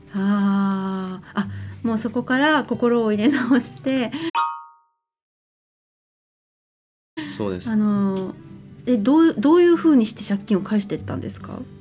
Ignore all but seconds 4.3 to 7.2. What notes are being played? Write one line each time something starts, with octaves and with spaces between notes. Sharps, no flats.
A#5 C#6 D#6 F6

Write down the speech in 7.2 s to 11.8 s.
そうです。あのえどうどういうふうにして借金を返していったんですか？